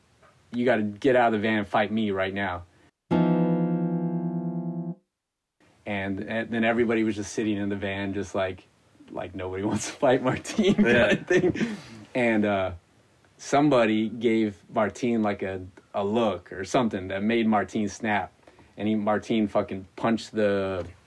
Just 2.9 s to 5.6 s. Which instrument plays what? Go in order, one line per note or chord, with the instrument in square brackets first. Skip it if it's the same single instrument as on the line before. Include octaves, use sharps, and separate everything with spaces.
[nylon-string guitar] E3 F3 B3 D#4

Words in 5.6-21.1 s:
And, and then everybody was just sitting in the van, just like like nobody wants to fight Martine kind Yeah. of thing. And uh, somebody gave Martine like a a look or something that made Martine snap, and he Martine fucking punched the